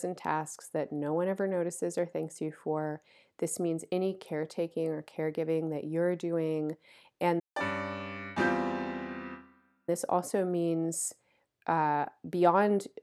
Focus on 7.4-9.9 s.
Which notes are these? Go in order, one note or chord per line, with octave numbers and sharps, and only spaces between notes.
G2 C#4 D5
E2 G3 C4 F4 G6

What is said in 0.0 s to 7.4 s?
and tasks that no one ever notices or thanks you for. This means any caretaking or caregiving that you're doing. And